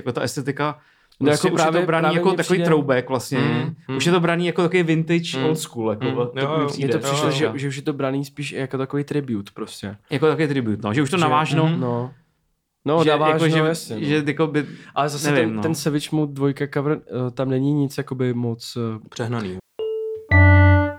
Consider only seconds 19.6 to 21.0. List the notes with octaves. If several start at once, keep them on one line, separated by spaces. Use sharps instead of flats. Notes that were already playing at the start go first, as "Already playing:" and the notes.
A4
F#2 D4 B6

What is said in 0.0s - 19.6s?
Jako ta estetika, No, no, jako jako už právě- je to braný právě jako mně takový přijde- throwback vlastně. Mm, mm. Už je to braný jako takový vintage Mm. old school. Jako, Mm. to Jo, mi jo. přijde. Mně to přišlo, Jo, že, jo. že už je to braný spíš jako takový tribut prostě. Jako takový tribut, no. Že už to Že- navážno. No. No, že, navážno, jako, že, jasně. no. že jako by, Ale zase nevím, ten, no. ten Savage Mode 2 cover, eh, tam není nic jakoby moc eh, Přehnaný.